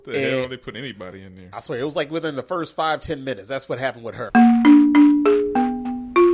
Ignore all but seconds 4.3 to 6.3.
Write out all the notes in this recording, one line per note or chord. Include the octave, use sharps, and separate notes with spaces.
A#3
D4
D4
G#4
B3
B3
F4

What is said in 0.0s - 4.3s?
The hell they put anybody in there? I swear, it was like within the first five, ten minutes. That's what happened with her.